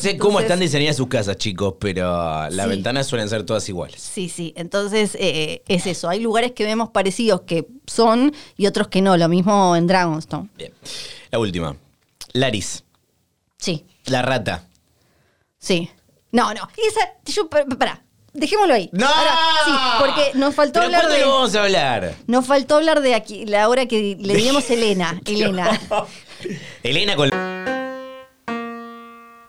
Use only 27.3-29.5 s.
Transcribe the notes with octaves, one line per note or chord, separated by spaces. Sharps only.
F#3
C4
A#3